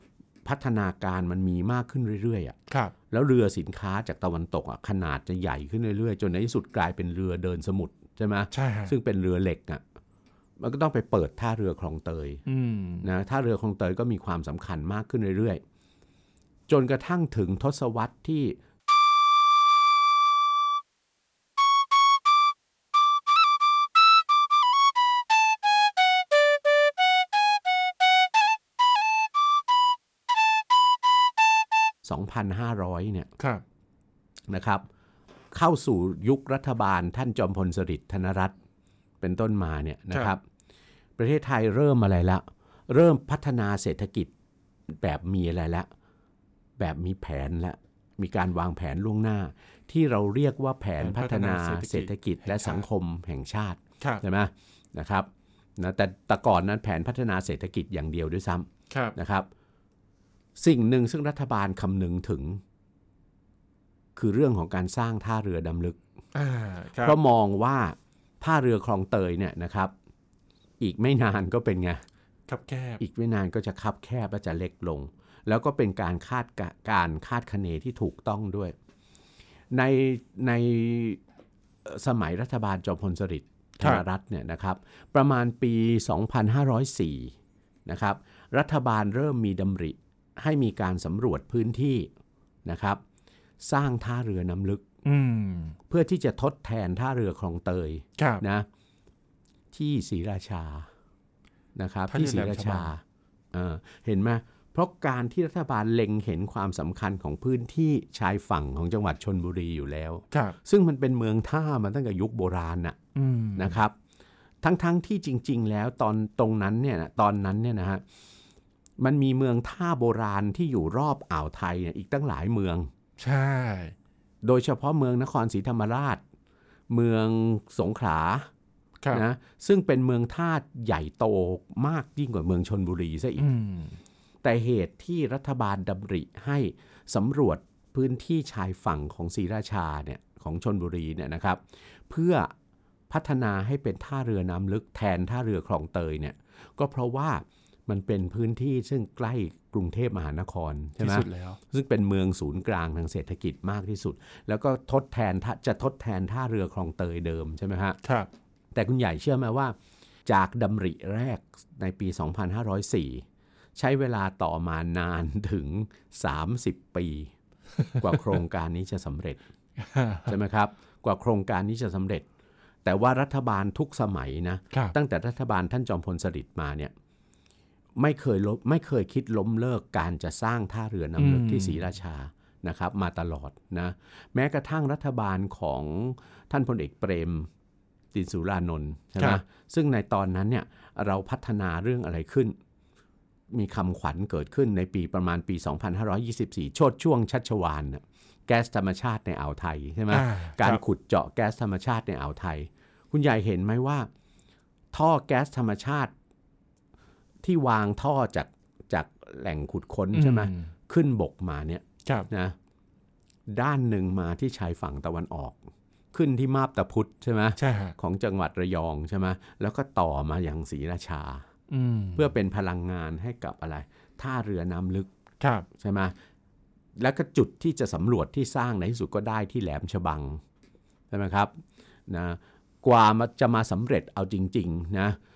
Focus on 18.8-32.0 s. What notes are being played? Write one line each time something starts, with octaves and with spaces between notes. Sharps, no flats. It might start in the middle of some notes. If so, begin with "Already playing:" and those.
D6
C#6
C#6
D6
D6
D6
E6
D6
D6
E6
D6
D6
B5
C#6
B5
A5
G#5
F#5
D5
D5
F#5
G#5
F#5
F#5
A5
G#5
A5
B5
G#5
A5
D6
B5
B5
A5
B5
B5
A5
A5